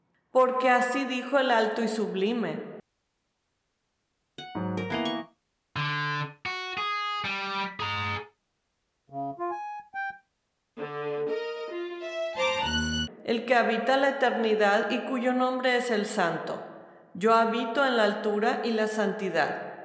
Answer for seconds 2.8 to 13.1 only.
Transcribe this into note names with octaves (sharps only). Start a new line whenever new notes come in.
F#5
G#2 F#3
A#4
E3 A#3 B3 D#5 C7 F7
C#6
D3
F#4
G#4
G3
G#4 A#5
C#3
F4
G#5
G5
D3
A#4 D#5
F4
E5
C5 A5 A#5 D6
D#2 F#6